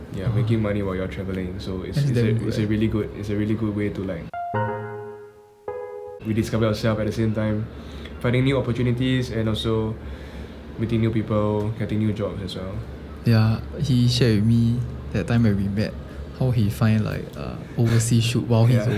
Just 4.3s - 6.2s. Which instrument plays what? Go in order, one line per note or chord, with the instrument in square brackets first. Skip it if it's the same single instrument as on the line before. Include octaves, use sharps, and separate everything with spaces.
[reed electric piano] F5
A2 G#4 C5 A#5 F6 F#6
G#4
G#4 B4